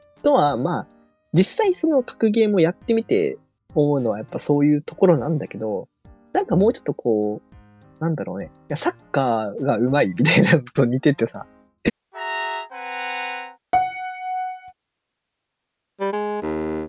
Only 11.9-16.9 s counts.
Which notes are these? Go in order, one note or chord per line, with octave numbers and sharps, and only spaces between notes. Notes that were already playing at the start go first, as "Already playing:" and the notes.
F#4 G#4 E5 A#5
C4 B4 F#5 G#5 A#5
F#5
G3
G#3
D#2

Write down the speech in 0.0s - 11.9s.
とは、まあ、実際その格ゲーもやってみて思うのはやっぱそういうところなんだけど、なんかもうちょっとこう、なんだろうね。いや、サッカーが上手いみたいなのと似ててさ、